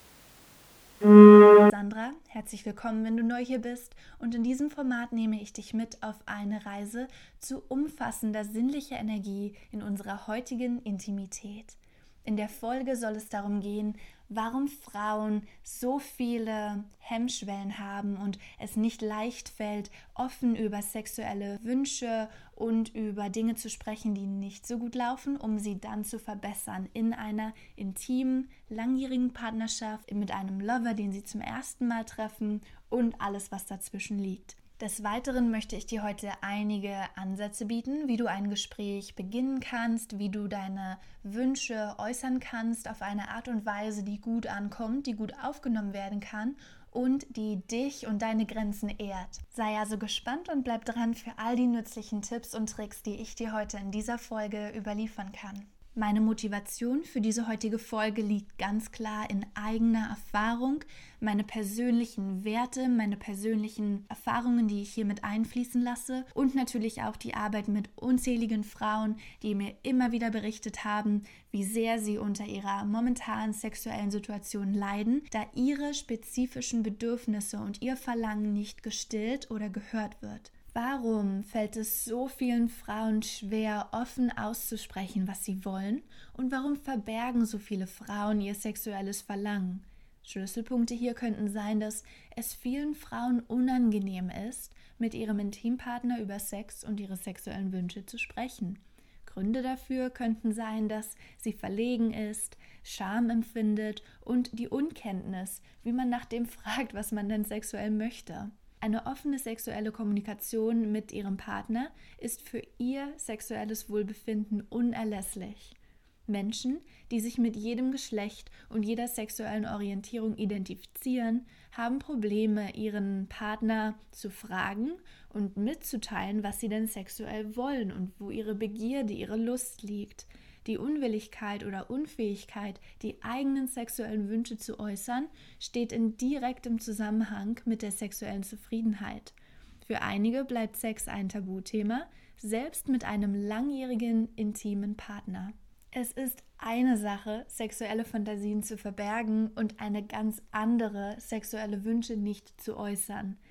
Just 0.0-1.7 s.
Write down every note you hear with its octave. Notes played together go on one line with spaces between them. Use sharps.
G#3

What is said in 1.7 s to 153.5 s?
Sandra, herzlich willkommen, wenn du neu hier bist und in diesem Format nehme ich dich mit auf eine Reise zu umfassender sinnlicher Energie in unserer heutigen Intimität. In der Folge soll es darum gehen, warum Frauen so viele Hemmschwellen haben und es nicht leicht fällt, offen über sexuelle Wünsche und über Dinge zu sprechen, die nicht so gut laufen, um sie dann zu verbessern in einer intimen, langjährigen Partnerschaft mit einem Lover, den sie zum ersten Mal treffen und alles, was dazwischen liegt. Des Weiteren möchte ich dir heute einige Ansätze bieten, wie du ein Gespräch beginnen kannst, wie du deine Wünsche äußern kannst auf eine Art und Weise, die gut ankommt, die gut aufgenommen werden kann und die dich und deine Grenzen ehrt. Sei also gespannt und bleib dran für all die nützlichen Tipps und Tricks, die ich dir heute in dieser Folge überliefern kann. Meine Motivation für diese heutige Folge liegt ganz klar in eigener Erfahrung, meine persönlichen Werte, meine persönlichen Erfahrungen, die ich hier mit einfließen lasse und natürlich auch die Arbeit mit unzähligen Frauen, die mir immer wieder berichtet haben, wie sehr sie unter ihrer momentanen sexuellen Situation leiden, da ihre spezifischen Bedürfnisse und ihr Verlangen nicht gestillt oder gehört wird. Warum fällt es so vielen Frauen schwer, offen auszusprechen, was sie wollen? Und warum verbergen so viele Frauen ihr sexuelles Verlangen? Schlüsselpunkte hier könnten sein, dass es vielen Frauen unangenehm ist, mit ihrem Intimpartner über Sex und ihre sexuellen Wünsche zu sprechen. Gründe dafür könnten sein, dass sie verlegen ist, Scham empfindet und die Unkenntnis, wie man nach dem fragt, was man denn sexuell möchte. Eine offene sexuelle Kommunikation mit ihrem Partner ist für ihr sexuelles Wohlbefinden unerlässlich. Menschen, die sich mit jedem Geschlecht und jeder sexuellen Orientierung identifizieren, haben Probleme, ihren Partner zu fragen und mitzuteilen, was sie denn sexuell wollen und wo ihre Begierde, ihre Lust liegt die Unwilligkeit oder Unfähigkeit, die eigenen sexuellen Wünsche zu äußern, steht in direktem Zusammenhang mit der sexuellen Zufriedenheit. Für einige bleibt Sex ein Tabuthema, selbst mit einem langjährigen intimen Partner. Es ist eine Sache, sexuelle Fantasien zu verbergen und eine ganz andere, sexuelle Wünsche nicht zu äußern.